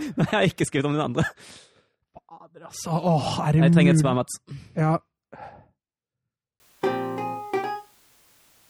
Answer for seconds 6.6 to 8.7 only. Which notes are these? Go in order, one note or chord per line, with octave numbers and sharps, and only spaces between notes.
A#2 F3 C4 G4
G#4
G4
G#4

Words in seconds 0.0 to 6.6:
Jeg har ikke skrevet om den andre. Fader, altså. Åh, er det Jeg trenger et svar, Mats. Ja.